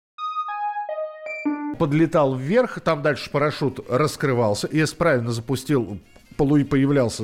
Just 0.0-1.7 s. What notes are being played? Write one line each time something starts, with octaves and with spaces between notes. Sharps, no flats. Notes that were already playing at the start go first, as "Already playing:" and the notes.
D#6
G#5
D#5
D7
D4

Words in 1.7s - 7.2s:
подлетал вверх, там дальше парашют раскрывался. Если правильно запустил, появлялся,